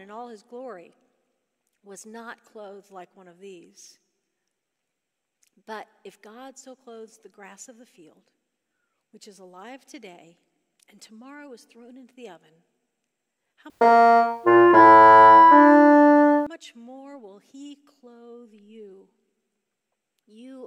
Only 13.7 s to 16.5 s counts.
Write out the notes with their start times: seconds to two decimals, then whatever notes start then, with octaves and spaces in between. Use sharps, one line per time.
13.81 A#3
14.46 A#2 F4
14.73 A2 E4
15.52 D4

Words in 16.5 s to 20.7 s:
much more will he clothe you, you